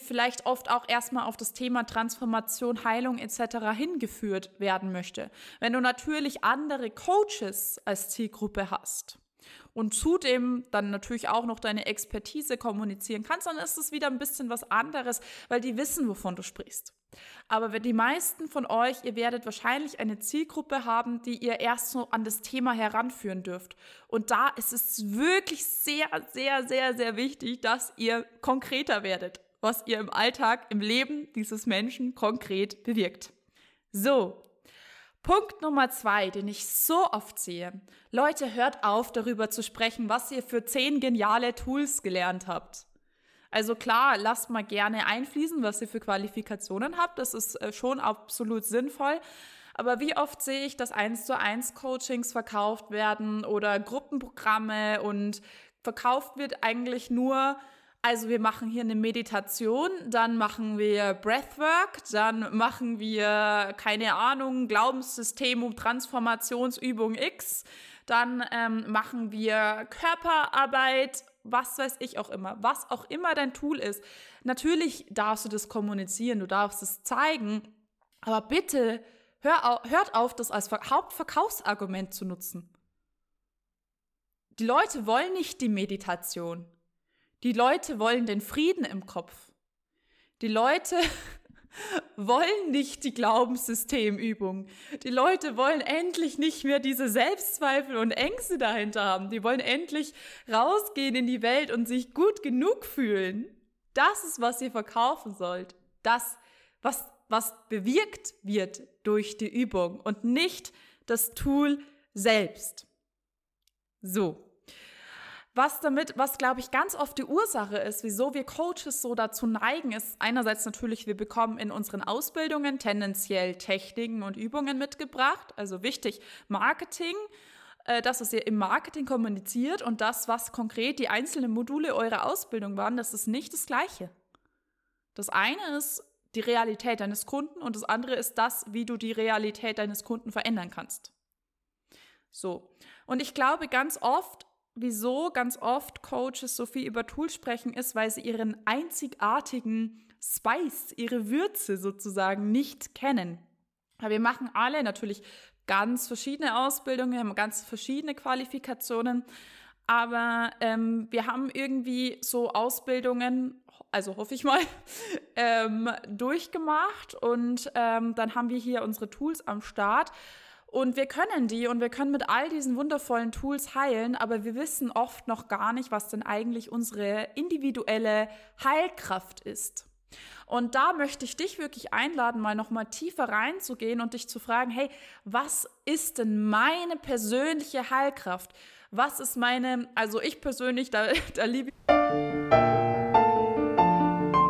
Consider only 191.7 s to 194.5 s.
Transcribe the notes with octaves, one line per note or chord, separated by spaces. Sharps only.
D4 D5 F5
D3
D3
A#2 E5 G5
A#2
A#2
A3 F5 A5
A3
D4
F3 F5 A5
D4
D3
C6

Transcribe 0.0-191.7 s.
vielleicht oft auch erstmal auf das Thema Transformation, Heilung etc. hingeführt werden möchte. Wenn du natürlich andere Coaches als Zielgruppe hast und zudem dann natürlich auch noch deine Expertise kommunizieren kannst, dann ist es wieder ein bisschen was anderes, weil die wissen, wovon du sprichst. Aber wenn die meisten von euch, ihr werdet wahrscheinlich eine Zielgruppe haben, die ihr erst so an das Thema heranführen dürft. Und da ist es wirklich sehr, sehr, sehr, sehr wichtig, dass ihr konkreter werdet, was ihr im Alltag, im Leben dieses Menschen konkret bewirkt. So. Punkt Nummer zwei, den ich so oft sehe. Leute, hört auf, darüber zu sprechen, was ihr für zehn geniale Tools gelernt habt. Also klar, lasst mal gerne einfließen, was ihr für Qualifikationen habt. Das ist äh, schon absolut sinnvoll. Aber wie oft sehe ich, dass eins zu eins Coachings verkauft werden oder Gruppenprogramme und verkauft wird eigentlich nur, also wir machen hier eine Meditation, dann machen wir Breathwork, dann machen wir, keine Ahnung, Glaubenssystem um Transformationsübung X, dann ähm, machen wir Körperarbeit, was weiß ich auch immer, was auch immer dein Tool ist. Natürlich darfst du das kommunizieren, du darfst es zeigen, aber bitte hör auf, hört auf, das als Hauptverkaufsargument zu nutzen. Die Leute wollen nicht die Meditation. Die Leute wollen den Frieden im Kopf. Die Leute wollen nicht die Glaubenssystemübung. Die Leute wollen endlich nicht mehr diese Selbstzweifel und Ängste dahinter haben. Die wollen endlich rausgehen in die Welt und sich gut genug fühlen. Das ist, was ihr verkaufen sollt. Das, was, was bewirkt wird durch die Übung und nicht das Tool selbst. So. Was damit, was glaube ich ganz oft die Ursache ist, wieso wir Coaches so dazu neigen, ist einerseits natürlich, wir bekommen in unseren Ausbildungen tendenziell Techniken und Übungen mitgebracht. Also wichtig, Marketing, äh, das, was ihr im Marketing kommuniziert und das, was konkret die einzelnen Module eurer Ausbildung waren, das ist nicht das Gleiche. Das eine ist die Realität deines Kunden und das andere ist das, wie du die Realität deines Kunden verändern kannst. So. Und ich glaube ganz oft, wieso ganz oft Coaches so viel über Tools sprechen, ist, weil sie ihren einzigartigen Spice, ihre Würze sozusagen nicht kennen. Wir machen alle natürlich ganz verschiedene Ausbildungen, haben ganz verschiedene Qualifikationen. Aber ähm, wir haben irgendwie so Ausbildungen, also hoffe ich mal, ähm, durchgemacht. Und ähm, dann haben wir hier unsere Tools am Start. Und wir können die und wir können mit all diesen wundervollen Tools heilen, aber wir wissen oft noch gar nicht, was denn eigentlich unsere individuelle Heilkraft ist. Und da möchte ich dich wirklich einladen, mal noch mal tiefer reinzugehen und dich zu fragen, hey, was ist denn meine persönliche Heilkraft? Was ist meine, also ich persönlich, da, da liebe